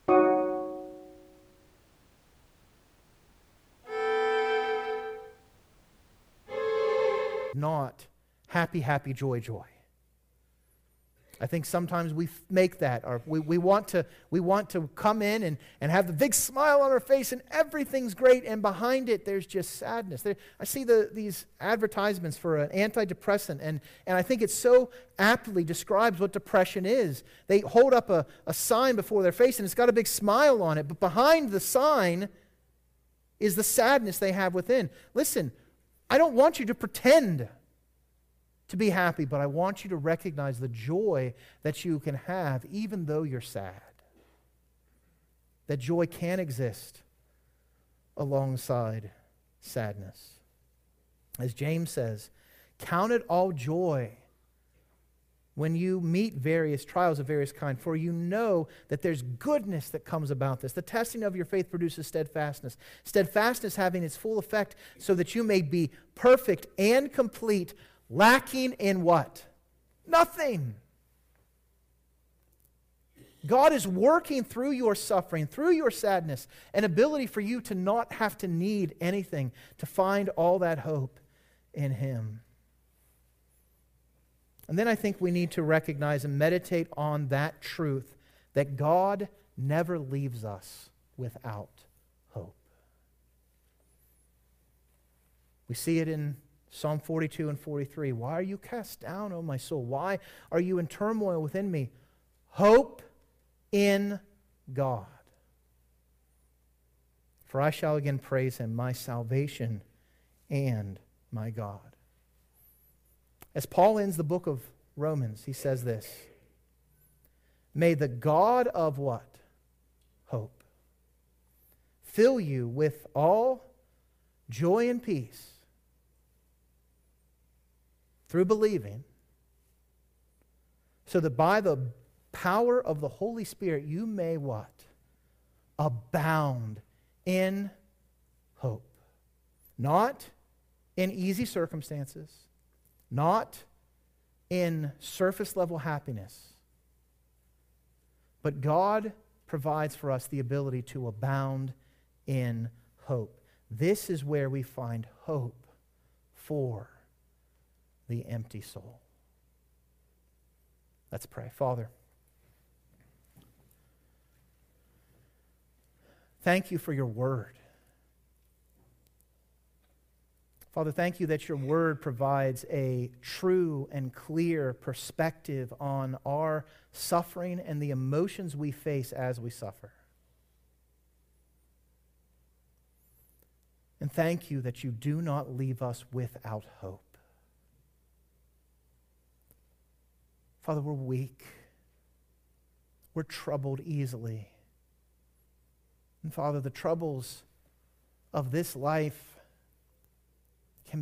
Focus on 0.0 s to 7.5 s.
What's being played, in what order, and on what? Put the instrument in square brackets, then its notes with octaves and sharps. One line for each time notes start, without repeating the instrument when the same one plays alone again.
[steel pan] D#4 F#4 C#5 C#6 D#6
[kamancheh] B3 G5 [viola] A4
[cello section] G#4 A4 C5 C#5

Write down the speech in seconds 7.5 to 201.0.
not happy, happy, joy, joy. I think sometimes we make that, or we, we, want to, we want to come in and, and have the big smile on our face and everything's great, and behind it there's just sadness. There, I see the, these advertisements for an antidepressant, and, and I think it so aptly describes what depression is. They hold up a, a sign before their face and it's got a big smile on it, but behind the sign is the sadness they have within. Listen, I don't want you to pretend to be happy, but I want you to recognize the joy that you can have even though you're sad. That joy can exist alongside sadness. As James says, count it all joy when you meet various trials of various kind for you know that there's goodness that comes about this the testing of your faith produces steadfastness steadfastness having its full effect so that you may be perfect and complete lacking in what nothing God is working through your suffering, through your sadness, an ability for you to not have to need anything, to find all that hope in Him. And then I think we need to recognize and meditate on that truth that God never leaves us without hope. We see it in Psalm 42 and 43. Why are you cast down, O my soul? Why are you in turmoil within me? Hope in God. For I shall again praise him, my salvation and my God. As Paul ends the book of Romans, he says this May the God of what? Hope. Fill you with all joy and peace through believing, so that by the power of the Holy Spirit, you may what? Abound in hope. Not in easy circumstances, not in surface level happiness, but God provides for us the ability to abound in hope. This is where we find hope for the empty soul. Let's pray. Father, Thank you for your word. Father, thank you that your word provides a true and clear perspective on our suffering and the emotions we face as we suffer. And thank you that you do not leave us without hope. Father, we're weak. We're troubled easily. And Father, the troubles of this life can